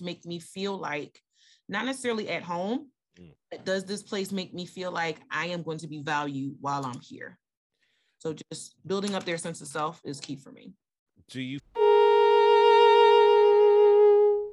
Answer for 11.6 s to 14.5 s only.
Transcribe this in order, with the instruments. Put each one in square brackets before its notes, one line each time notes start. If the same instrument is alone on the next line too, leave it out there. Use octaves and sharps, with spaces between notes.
[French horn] G#4 [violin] A#4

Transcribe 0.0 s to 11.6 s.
make me feel like not necessarily at home Mm. Does this place make me feel like I am going to be valued while I'm here? So just building up their sense of self is key for me. Do you